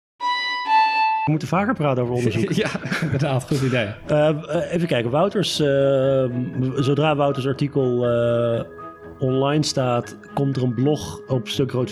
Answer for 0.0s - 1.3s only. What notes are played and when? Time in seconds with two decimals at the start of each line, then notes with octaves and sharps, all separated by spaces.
0.22 B5
0.67 A5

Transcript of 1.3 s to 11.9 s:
moeten vaker praten over onderzoek. ja, inderdaad, goed idee. Uh, even kijken, Wouters. zodra Wouters artikel online staat, komt er een blog op Stuk Rood